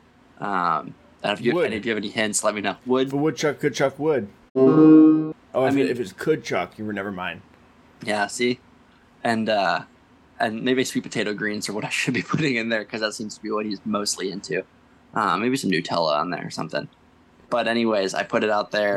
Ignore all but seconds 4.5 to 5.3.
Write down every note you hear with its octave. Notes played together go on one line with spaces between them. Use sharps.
C3
D#3
D#3